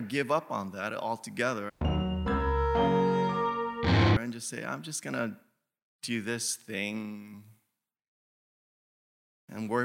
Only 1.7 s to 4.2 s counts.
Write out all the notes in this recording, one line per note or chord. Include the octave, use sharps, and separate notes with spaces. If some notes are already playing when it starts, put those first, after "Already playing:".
D#2 F#3 F7
C#2 A#4 B5 E6 G#6
F#2 C#3 A#3 G7
D6
F2 G#2 E3 F3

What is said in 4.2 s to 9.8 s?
and just say, I'm just going to do this thing and worry